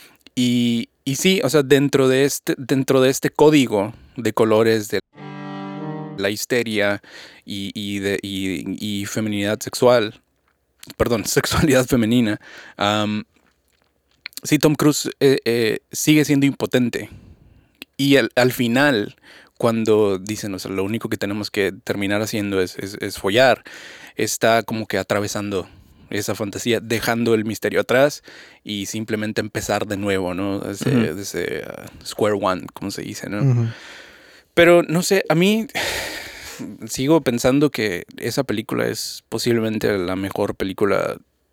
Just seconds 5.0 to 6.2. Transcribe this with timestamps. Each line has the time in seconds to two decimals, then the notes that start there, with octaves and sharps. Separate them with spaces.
5.15 D3 G3
5.75 D#3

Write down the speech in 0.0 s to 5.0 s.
Y, y sí, o sea, dentro de este, dentro de este código de colores de